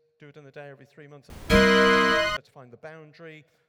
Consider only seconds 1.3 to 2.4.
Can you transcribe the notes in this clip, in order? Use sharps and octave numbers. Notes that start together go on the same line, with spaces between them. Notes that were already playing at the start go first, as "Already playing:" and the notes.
G3 C4 E4 A#4 D#5 C6 F#6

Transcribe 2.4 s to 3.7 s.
Let's find the boundary.